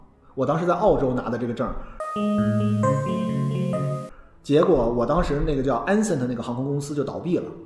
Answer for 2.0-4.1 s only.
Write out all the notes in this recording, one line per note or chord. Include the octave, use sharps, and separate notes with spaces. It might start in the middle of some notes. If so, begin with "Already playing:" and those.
Already playing: D#5
G#3
A2
G#3
C#3 C5
F#3 A3
C#3
F#3 A3
C#3 D#5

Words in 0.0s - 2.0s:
我当时在澳洲拿的这个证，